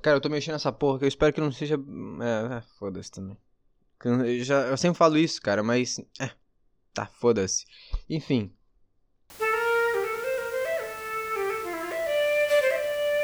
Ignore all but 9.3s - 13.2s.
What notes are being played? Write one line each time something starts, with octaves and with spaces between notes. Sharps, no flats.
A4
A#4
G4
A4
A#4
C5
A#4
C5
E5
A4
G4
A4
F4
E4
F4
E5
D5
D5
C5
E5
D5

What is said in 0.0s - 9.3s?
Cara, eu tô mexendo nessa porra que eu espero que não seja. É, é foda-se também. Eu, já, eu sempre falo isso, cara, mas. É. Tá, foda-se. Enfim.